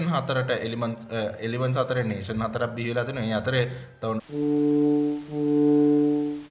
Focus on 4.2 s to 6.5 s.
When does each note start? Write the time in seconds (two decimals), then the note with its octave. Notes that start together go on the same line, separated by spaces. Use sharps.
4.30 D3
5.30 D3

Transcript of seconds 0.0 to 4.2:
හතරට එලිමන් එලිවන් සතර නේෂන් හතරක් බිහිලතින ඒ අතර තවන